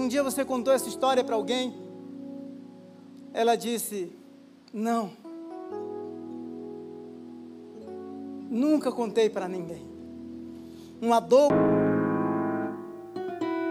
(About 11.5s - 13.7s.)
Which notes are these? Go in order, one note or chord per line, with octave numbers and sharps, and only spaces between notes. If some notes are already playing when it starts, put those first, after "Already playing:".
Already playing: A2 E3 G#3 C4 D#4 F4
F#4
F4
E4 F#4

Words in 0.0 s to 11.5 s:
um dia você contou essa história para alguém? Ela disse: não. Nunca contei para ninguém. Uma dor